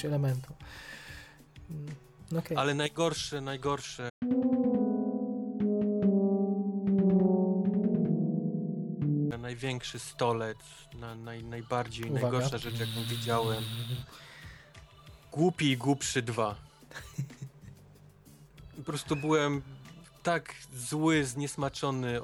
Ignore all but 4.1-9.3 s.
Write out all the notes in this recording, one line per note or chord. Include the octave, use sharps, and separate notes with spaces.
B3
C4
B3
B3
A3
G#3
G#3
G#3
G3
G3
F#3
F#3
G#3
G#3
A3
A#3
E3
D#3
D3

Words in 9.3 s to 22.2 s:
największy stolec, na, naj, najbardziej, Uwaga. najgorsza rzecz, jaką widziałem. Głupi i głupszy dwa. Po prostu byłem tak zły, zniesmaczony,